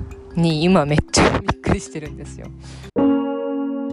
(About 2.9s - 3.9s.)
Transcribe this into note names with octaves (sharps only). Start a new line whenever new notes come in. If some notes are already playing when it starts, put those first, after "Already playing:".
A#3 C#4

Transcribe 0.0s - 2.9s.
に今めっちゃびっくりしてるんですよ。